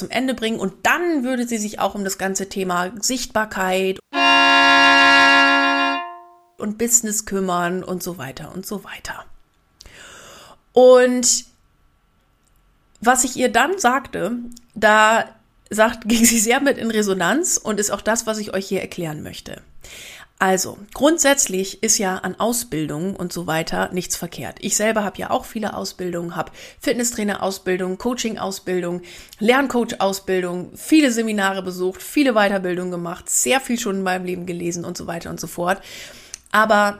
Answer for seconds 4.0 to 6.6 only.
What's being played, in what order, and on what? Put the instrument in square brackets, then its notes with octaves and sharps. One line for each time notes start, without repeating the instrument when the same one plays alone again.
[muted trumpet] C#4 [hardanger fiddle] F4 A#5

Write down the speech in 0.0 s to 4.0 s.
zum Ende bringen und dann würde sie sich auch um das ganze Thema Sichtbarkeit